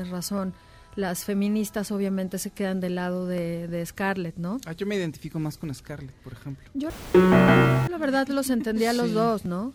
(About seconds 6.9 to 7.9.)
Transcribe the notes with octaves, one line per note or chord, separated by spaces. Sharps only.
F#3
C2
C2